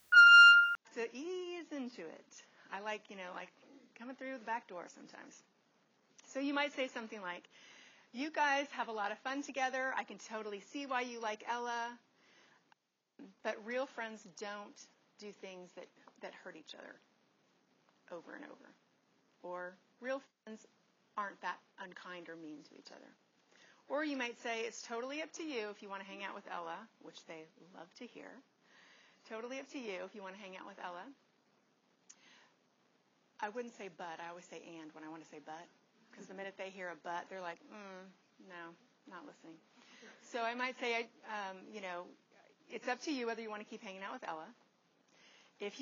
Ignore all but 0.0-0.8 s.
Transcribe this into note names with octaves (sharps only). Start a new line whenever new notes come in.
F6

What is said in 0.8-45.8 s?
have to ease into it. I like, you know, like coming through the back door sometimes. So you might say something like, You guys have a lot of fun together. I can totally see why you like Ella. But real friends don't do things that, that hurt each other over and over. Or real friends aren't that unkind or mean to each other. Or you might say, It's totally up to you if you want to hang out with Ella, which they love to hear. Totally up to you if you want to hang out with Ella. I wouldn't say but. I always say and when I want to say but. Because the minute they hear a but, they're like, mm, no, not listening. So I might say, um, you know, it's up to you whether you want to keep hanging out with Ella. If